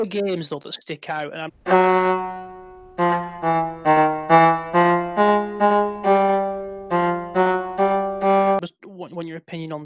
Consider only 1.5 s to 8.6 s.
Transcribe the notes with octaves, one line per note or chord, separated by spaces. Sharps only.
F#3
F3
E3
D#3
E3
F3
G#3
G#3
G3
F3
F#3
G3
G3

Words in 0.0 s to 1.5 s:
of games though that stick out, and I'm